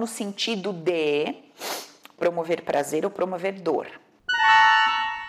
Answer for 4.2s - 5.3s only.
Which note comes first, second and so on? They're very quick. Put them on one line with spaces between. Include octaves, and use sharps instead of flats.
F#6 A#5 A5 C#6 E6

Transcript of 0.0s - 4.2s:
no sentido de promover prazer ou promover dor.